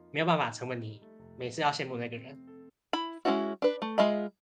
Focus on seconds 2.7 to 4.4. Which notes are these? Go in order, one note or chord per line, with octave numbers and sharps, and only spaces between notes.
E4 B5
G#3 A3 C#4 E4 F#4
D4 B4
A3
G#3 F4 D#5 E5 B5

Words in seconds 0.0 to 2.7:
没有办法成为你每次要羡慕那个人。